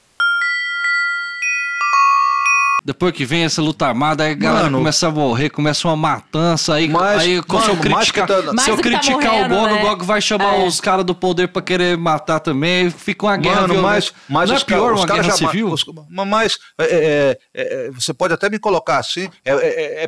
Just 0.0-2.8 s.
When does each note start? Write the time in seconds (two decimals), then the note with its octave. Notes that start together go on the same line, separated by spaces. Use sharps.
0.20 F6
0.42 B6
0.84 B6
1.42 D#7
1.81 D6
1.93 C#6
2.46 D#7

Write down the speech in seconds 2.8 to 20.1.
Depois que vem essa luta armada, aí a galera Mano. começa a morrer, começa uma matança, aí, Mas, aí mano, se eu mais criticar, que tá- se eu que tá criticar morrendo, o Gog, né? o Gog vai chamar É. os caras do poder pra querer matar também, fica uma guerra Mano, violenta. mas, mas não é pior os uma caras guerra já civil? os- mas é, é, é, é, você pode até me colocar assim: é, é- é